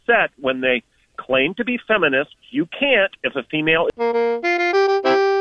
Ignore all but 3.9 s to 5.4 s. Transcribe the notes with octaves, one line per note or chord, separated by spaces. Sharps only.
A#3
A#3
F4
F4
G4
G4
C4 E4 G4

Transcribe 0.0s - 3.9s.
set when they claim to be feminists. You can't if a female